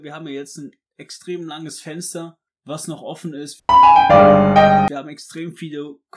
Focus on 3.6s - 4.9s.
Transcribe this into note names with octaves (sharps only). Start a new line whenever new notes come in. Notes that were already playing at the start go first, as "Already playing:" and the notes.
B5
G#5
G5
G1 G2 D#3 G#3 D5 F5
D#5 G5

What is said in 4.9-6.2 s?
Wir haben extrem viele